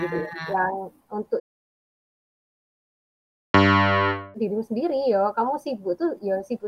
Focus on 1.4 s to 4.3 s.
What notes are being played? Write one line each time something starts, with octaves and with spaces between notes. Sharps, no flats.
G2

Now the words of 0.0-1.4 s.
gitu yang untuk